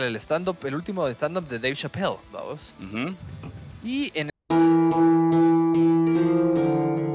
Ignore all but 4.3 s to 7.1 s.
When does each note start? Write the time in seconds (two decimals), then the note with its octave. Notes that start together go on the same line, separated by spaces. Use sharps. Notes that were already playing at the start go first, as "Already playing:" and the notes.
4.50 E3 A#4
4.91 E3
5.32 E3
5.74 E3
6.07 A#4
6.15 F3 C5
6.56 D3 A#4
6.97 D3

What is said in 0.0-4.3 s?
el stand-up, el último stand-up de Dave Chappelle, vamos. Y en